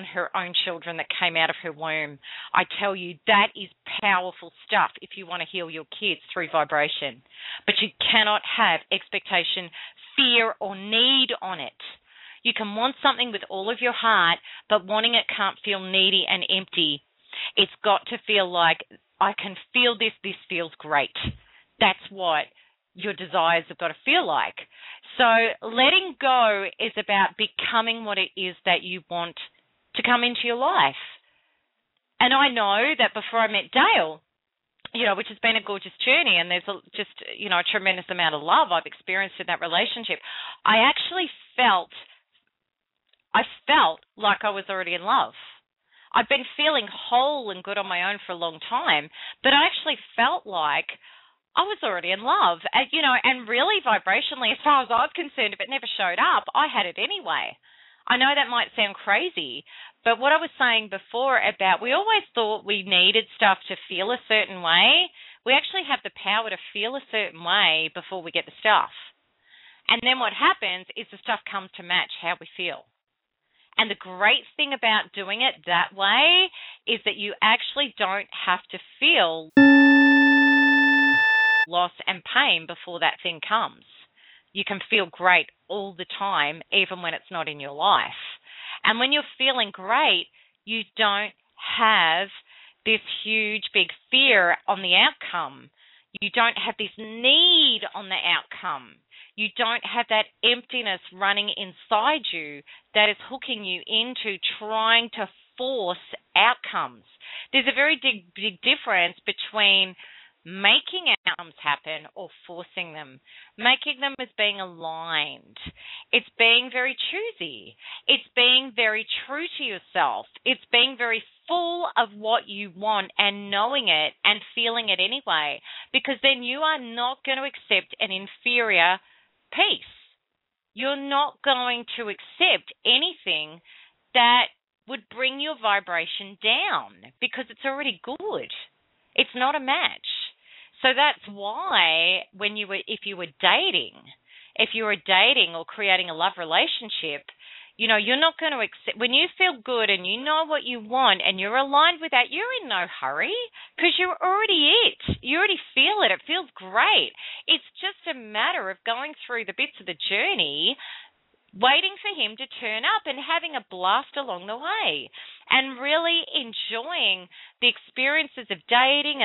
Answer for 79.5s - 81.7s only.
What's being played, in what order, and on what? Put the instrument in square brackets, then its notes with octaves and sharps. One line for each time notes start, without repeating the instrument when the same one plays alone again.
[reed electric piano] C#4 [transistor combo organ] A5